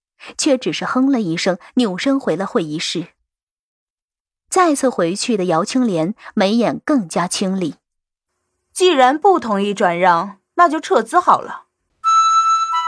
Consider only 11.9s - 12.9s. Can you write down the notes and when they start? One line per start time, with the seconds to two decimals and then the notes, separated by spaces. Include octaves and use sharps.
12.05 E6
12.72 B5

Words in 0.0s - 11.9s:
却只是哼了一声，扭身回了会议室。再次回去的姚青莲眉眼更加清丽。既然不同意转让，那就撤资好了。